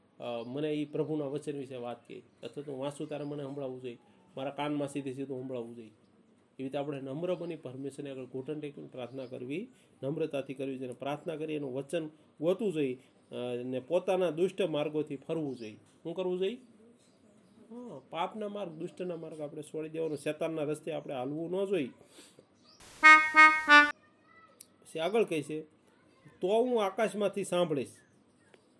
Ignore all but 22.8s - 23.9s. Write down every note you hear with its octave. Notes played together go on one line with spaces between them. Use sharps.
D#4
D#4
D4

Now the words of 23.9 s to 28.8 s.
પછી આગળ કહે છે, તો હું આકાશમાંથી સાંભળીશ.